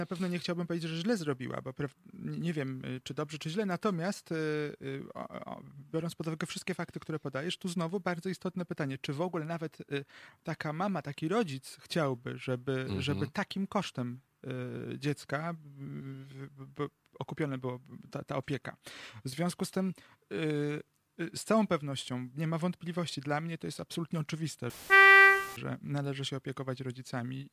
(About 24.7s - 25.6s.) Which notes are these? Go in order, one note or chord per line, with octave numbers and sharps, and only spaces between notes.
G4